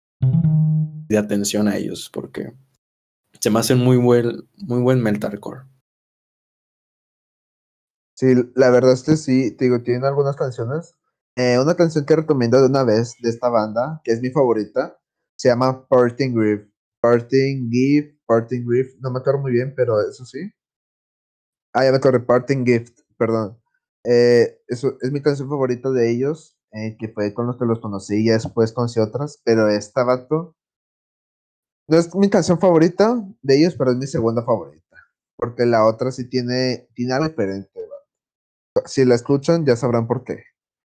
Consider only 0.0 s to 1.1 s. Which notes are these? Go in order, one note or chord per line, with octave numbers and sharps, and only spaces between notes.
C3
E3
D#3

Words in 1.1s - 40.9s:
de atención a ellos, porque se me hacen muy buen, muy buen metalcore. Sí, la verdad es que sí, te digo, tienen algunas canciones. Eh, una canción que recomiendo de una vez de esta banda, que es mi favorita, se llama Parting Grief. Parting Gift, Parting Grief, no me acuerdo muy bien, pero eso sí. Ah, ya me acuerdo, Parting Gift, perdón. Eh, eso es mi canción favorita de ellos eh, que fue con los que los conocí y después conocí otras, pero esta vato no es mi canción favorita de ellos, pero es mi segunda favorita, porque la otra sí tiene, tiene algo diferente. Si la escuchan, ya sabrán por qué.